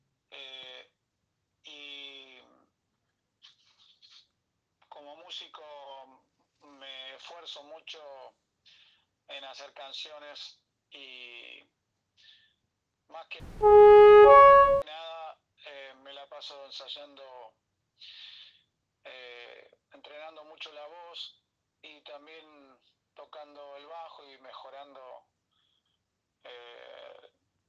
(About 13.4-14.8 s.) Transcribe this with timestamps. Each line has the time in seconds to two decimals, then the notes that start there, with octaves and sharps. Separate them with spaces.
13.63 G#4
14.26 C#5